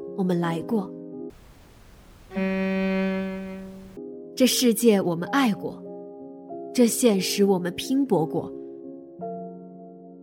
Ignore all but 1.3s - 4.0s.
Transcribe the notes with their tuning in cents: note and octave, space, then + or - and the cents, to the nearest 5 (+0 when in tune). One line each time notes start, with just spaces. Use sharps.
G3 -45